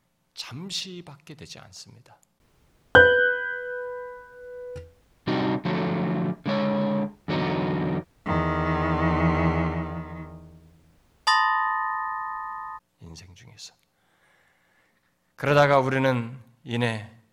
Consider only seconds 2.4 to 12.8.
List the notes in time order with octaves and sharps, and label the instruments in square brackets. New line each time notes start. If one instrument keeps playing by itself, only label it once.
[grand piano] B4 F#6 G6
[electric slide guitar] C3 G3 C4 D4 D#4 F#4
D3 F3 F#3 A3
D3 G#3 C#5
E2 D3 F#3 B3 D#4
[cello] E2 D#3
[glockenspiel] A5 B5 C6 D#6 A6 A#6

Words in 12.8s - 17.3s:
인생 중에서. 그러다가 우리는 이내